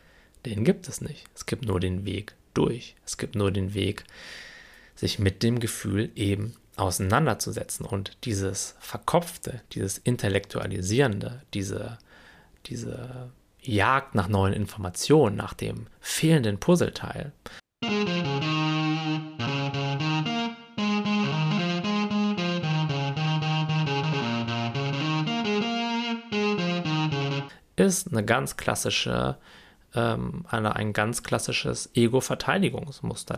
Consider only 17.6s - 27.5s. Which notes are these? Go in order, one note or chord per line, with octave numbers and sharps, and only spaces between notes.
A#3
G#3
F3
C#3
D#3
A#2
C#3
C#3
D#3
A#3
G#3
G#3
C#3
D#3
G#3
F3
G#3
G#3
F3
D#3
C#3
D#3
D#3
D#3
C#3
D#3
C#3
A#2
A#2
C#3
C#3
D#3
A#3
G#3
A#3
G#3
F3
D#3
C#3
C#3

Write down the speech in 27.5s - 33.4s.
ist eine ganz klassische, ähm, eine, ein ganz klassisches Ego-Verteidigungsmuster.